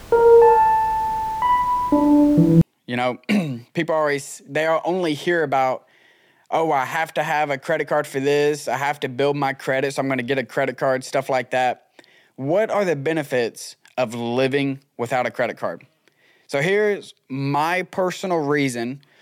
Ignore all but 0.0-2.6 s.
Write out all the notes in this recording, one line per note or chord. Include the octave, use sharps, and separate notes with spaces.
A#4
A5
B5
D4
E3